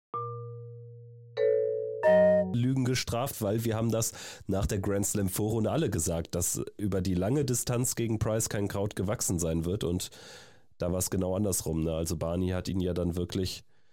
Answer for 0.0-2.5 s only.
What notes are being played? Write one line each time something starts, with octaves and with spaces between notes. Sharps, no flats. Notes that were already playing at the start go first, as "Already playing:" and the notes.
A#2
A4 B4 C#5
F#2 F#3 D#5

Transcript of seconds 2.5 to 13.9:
Lügen gestraft, weil wir haben das nach der Grand Slam Vorrunde alle gesagt, dass über die lange Distanz gegen Price kein Kraut gewachsen sein wird und da war es genau andersrum. Ne? Also Barney hat ihn ja dann wirklich